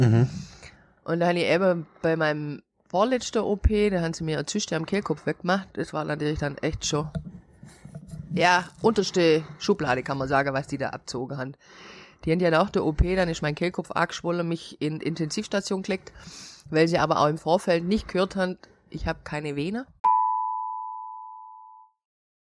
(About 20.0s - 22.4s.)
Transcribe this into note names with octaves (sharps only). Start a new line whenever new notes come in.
A5 B5